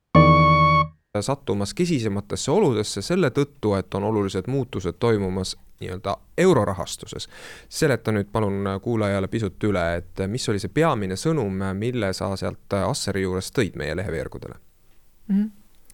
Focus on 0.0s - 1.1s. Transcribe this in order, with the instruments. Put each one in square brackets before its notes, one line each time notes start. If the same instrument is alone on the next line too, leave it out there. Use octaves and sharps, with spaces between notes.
[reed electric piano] E2 D#3 D5 [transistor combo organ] C#6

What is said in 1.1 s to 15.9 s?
sattumas kesisematesse oludesse selle tõttu, et on olulised muutused toimumas nii-öelda eurorahastuses. seleta nüüd palun kuulajale pisut üle, et mis oli see peamine sõnum, mille sa sealt Asseri juurest tõid meie leheveergudele mm? -hmm.